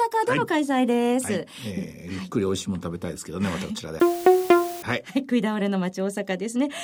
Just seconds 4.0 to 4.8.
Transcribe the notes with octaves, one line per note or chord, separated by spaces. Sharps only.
F4
F#4
F4